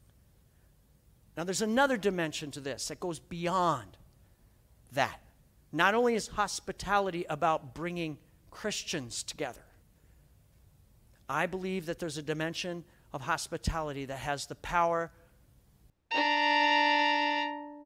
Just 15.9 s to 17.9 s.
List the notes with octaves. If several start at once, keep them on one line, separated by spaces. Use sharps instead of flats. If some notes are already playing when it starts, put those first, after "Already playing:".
D4 A#5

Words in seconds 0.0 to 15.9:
Now, there's another dimension to this that goes beyond that. Not only is hospitality about bringing Christians together, I believe that there's a dimension of hospitality that has the power